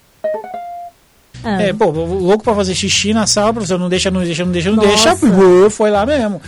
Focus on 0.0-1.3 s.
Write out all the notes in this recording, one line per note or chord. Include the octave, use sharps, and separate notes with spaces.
D#5
A4
F#5
F5